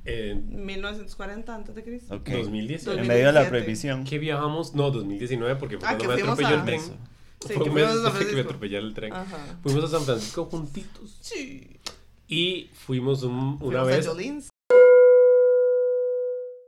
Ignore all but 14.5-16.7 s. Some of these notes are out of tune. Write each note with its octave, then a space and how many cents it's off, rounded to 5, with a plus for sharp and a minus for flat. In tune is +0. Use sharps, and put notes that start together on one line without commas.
B4 +10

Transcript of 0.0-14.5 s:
En 1940 antes de Cristo. Ok. 2019. En medio de la 2017. prohibición. ¿Qué viajamos? No, 2019, porque fue Ah, cuando me atropelló a- el tren. Sí, Fue un mes fuimos a San después de que me el tren. Ajá. Fuimos a San Francisco juntitos. Sí. Y fuimos un- una Fuimos a vez Jolene's.